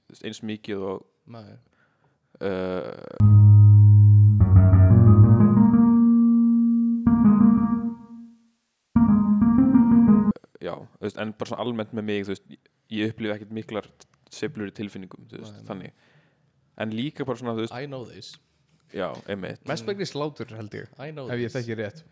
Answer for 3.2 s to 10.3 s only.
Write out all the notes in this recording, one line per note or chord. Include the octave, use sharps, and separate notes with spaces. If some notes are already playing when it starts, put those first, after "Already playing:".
Already playing: G#2
F#2
F#2
F#2
A#2
G#2
A#2
G#3
A#3
A#3
A#3
G#3
A#3
A#3
A#3
G#3
A#3
C4
A#3
A#3
G#3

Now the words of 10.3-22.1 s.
já, þú veist, en bara svona almennt með mig, þú veist, ég upplifi ekkert miklar sveiflur í tilfinningum, þú veist, þannig en líka bara svona, þú veist, I know this já, einmitt. Mest begni slátur held ég I know ef ég þekki rétt.